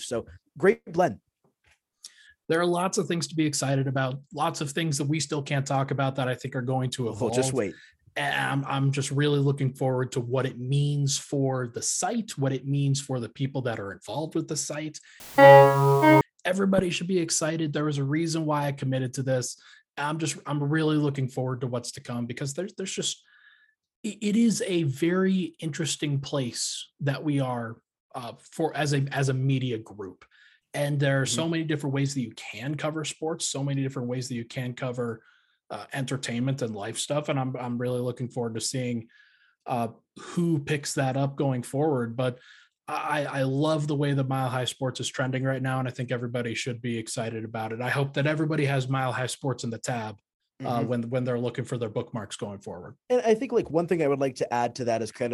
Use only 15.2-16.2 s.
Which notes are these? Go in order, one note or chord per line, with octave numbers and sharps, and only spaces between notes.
C#3 C#4
C#3
C#3 D#4